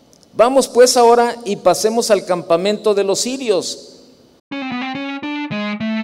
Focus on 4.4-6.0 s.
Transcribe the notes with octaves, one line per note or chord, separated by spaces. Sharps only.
C#4
C4
B3
C4
C#4
D4
G#3
A3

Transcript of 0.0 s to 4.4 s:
Vamos pues ahora y pasemos al campamento de los sirios.